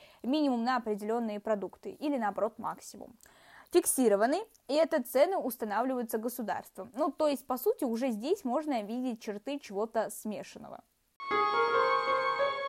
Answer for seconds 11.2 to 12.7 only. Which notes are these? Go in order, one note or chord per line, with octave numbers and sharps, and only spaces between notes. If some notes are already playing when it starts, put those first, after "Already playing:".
Already playing: C#6
G#4
A#4
A#4
C5
C5
C#5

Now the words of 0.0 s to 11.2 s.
минимум на определенные продукты или, наоборот, максимум фиксированы, и это цены устанавливаются государством. Ну, то есть, по сути, уже здесь можно видеть черты чего-то смешанного.